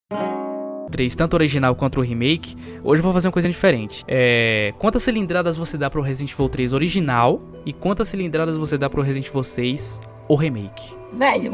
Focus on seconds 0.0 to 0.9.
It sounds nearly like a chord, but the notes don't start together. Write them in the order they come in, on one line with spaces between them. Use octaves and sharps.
G#3 C#4 D#4 F#3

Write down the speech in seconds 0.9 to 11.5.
3, tanto original quanto o remake, hoje eu vou fazer uma coisa diferente. É. Quantas cilindradas você dá pro Resident Evil 3 original e quantas cilindradas você dá pro Resident Evil 6 o remake? Velho,